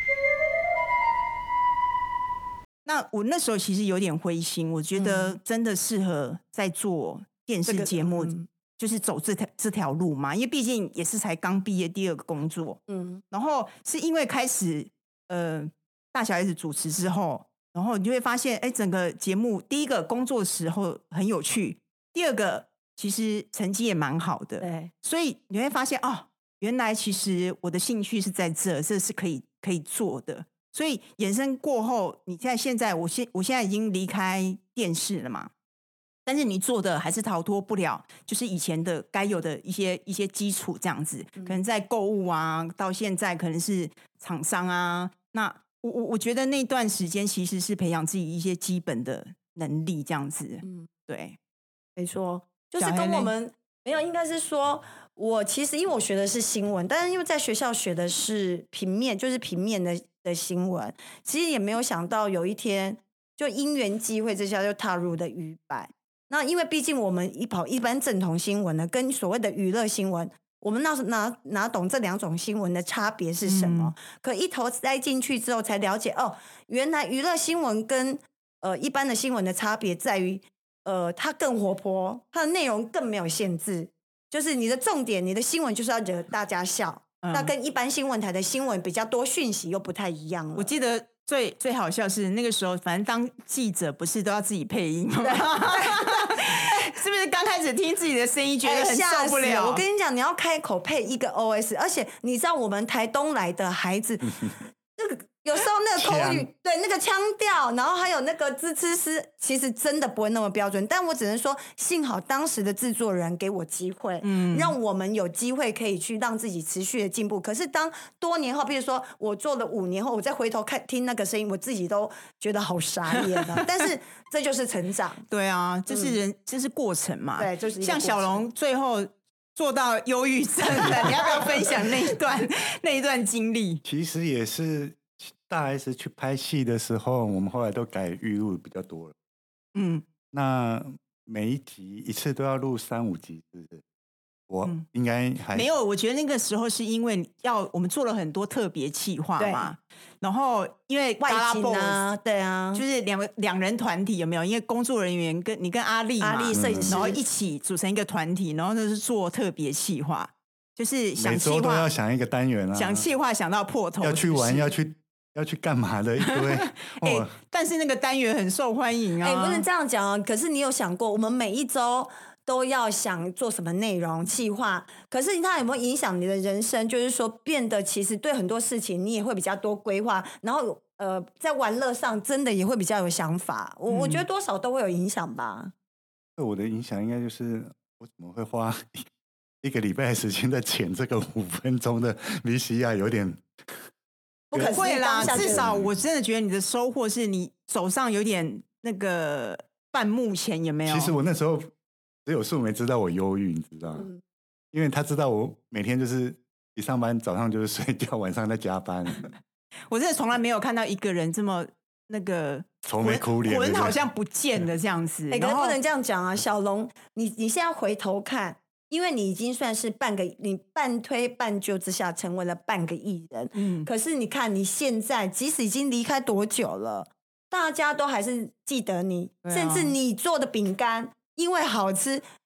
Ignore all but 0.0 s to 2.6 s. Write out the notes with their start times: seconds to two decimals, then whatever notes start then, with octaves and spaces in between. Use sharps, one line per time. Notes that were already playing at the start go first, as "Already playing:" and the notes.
Already playing: C7
0.08 C#5
0.25 D5
0.38 D#5
0.51 E5
0.63 F5
0.75 B5 C7
0.88 B5 C7
1.00 A#5
1.13 B5